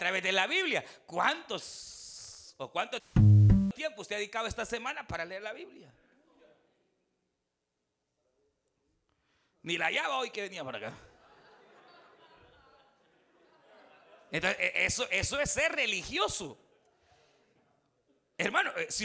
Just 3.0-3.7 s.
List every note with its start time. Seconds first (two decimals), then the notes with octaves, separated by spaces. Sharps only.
3.16 G#2
3.50 G3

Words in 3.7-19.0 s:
tiempo usted ha dedicado esta semana para leer la Biblia? Ni la llave hoy que venía para acá. Entonces, e, eso, eso es ser religioso. Hermano, eh, si